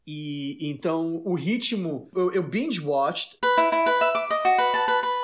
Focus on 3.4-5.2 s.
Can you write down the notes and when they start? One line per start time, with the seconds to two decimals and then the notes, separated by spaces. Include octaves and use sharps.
3.43 B4
3.57 E4
3.72 E4
3.86 B4
4.01 E5
4.15 D6
4.30 D#5
4.45 F#4
4.58 B4
4.74 A5
4.88 B4
5.03 B4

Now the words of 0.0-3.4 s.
E então o ritmo. Eu, eu binge-watched.